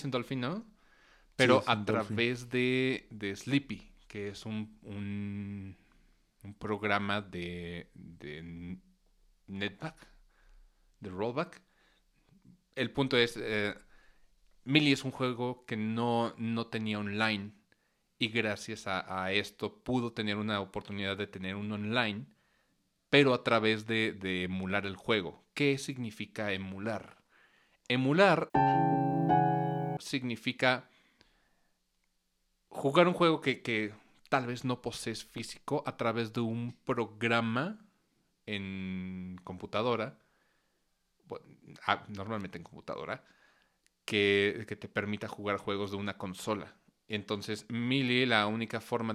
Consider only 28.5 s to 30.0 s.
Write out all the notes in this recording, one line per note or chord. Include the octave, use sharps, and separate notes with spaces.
C#3 G5 A5
E3
C#3
E3
C#3 F#5 G#5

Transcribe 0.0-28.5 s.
en Dolphin, ¿no? Pero a través de, de Sleepy, que es un, un, un programa de, de netback, de rollback. El punto es, eh, Melee es un juego que no, no tenía online y gracias a, a esto pudo tener una oportunidad de tener un online, pero a través de, de emular el juego. ¿Qué significa emular? Emular